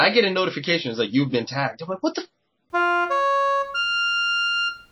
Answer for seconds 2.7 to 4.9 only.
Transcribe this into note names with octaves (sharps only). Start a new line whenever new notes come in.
F4
C#5
F6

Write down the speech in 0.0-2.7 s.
I get a notification, it's like, you've been tagged. I'm like, what the?